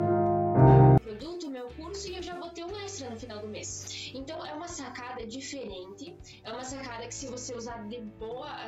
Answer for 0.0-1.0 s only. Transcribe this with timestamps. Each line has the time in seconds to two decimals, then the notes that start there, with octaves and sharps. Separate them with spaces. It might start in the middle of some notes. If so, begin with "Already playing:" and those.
Already playing: G#2 D#3 D#4 F4
0.55 C2 C3 D#3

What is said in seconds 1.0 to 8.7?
produto, o meu curso e eu já vou ter um extra no final do mês. Então é uma sacada diferente, é uma sacada que se você usar de boa,